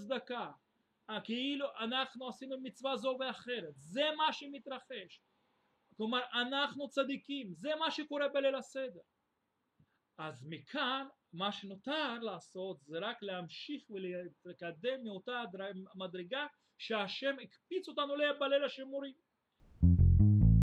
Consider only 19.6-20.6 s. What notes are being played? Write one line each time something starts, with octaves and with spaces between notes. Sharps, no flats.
F2
F1
G#2
A1